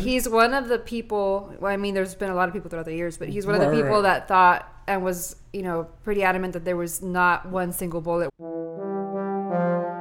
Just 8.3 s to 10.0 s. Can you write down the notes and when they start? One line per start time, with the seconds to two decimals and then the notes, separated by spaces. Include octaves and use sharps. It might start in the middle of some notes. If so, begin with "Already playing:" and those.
8.40 E3
8.77 G3
9.14 G3
9.50 F3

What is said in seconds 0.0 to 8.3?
he's one of the people. Well, I mean, there's been a lot of people throughout the years, but he's one of the Right, right, people right. that thought and was, you know, pretty adamant that there was not one single bullet,